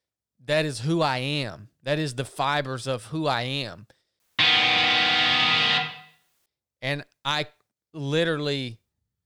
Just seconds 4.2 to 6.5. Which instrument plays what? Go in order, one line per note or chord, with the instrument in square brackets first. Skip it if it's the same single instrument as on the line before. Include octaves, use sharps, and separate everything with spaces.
[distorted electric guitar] D#3 B3